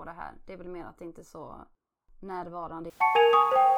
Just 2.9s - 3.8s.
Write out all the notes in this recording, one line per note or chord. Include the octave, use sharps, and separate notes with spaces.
F#5 A5 C#6 C#7
A#4 G#5 G#6 D#7 F7
G#5 C#6 D#6
C5 G5